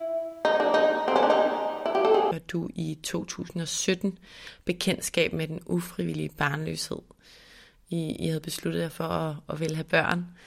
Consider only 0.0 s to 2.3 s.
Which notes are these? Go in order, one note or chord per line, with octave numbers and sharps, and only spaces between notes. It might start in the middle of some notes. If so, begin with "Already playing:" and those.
Already playing: E4
D#4
D4
D#4
C4
C#4
D4
D#4
E4
G4
A4
G#4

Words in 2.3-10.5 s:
og du i 2017 bekendtskab med den ufrivillige barnløshed. I, I havde besluttet jer for at, at ville have børn,